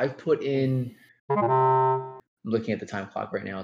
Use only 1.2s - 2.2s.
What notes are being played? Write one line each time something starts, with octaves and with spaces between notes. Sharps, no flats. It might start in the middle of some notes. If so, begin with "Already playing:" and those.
C#3
G#3
A#2
C3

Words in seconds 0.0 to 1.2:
I've put in.